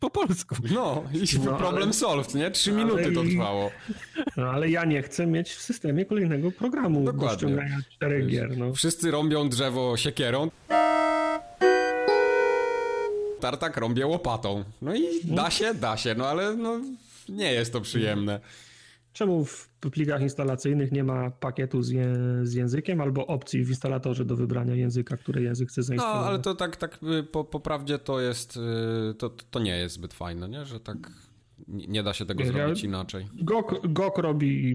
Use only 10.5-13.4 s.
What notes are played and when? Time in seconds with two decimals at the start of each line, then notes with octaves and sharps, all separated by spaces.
10.70 D#4 D5 E5 F5
11.61 D#4 F#4 B4 G6
12.08 G#4 A#4